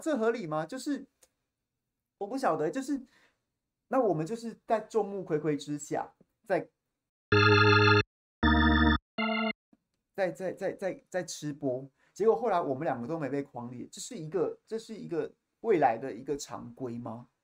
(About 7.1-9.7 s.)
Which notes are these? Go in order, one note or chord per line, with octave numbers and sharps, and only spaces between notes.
G#2 G#4 A5 F6
D2 A#3 D#4 A6
A3 F5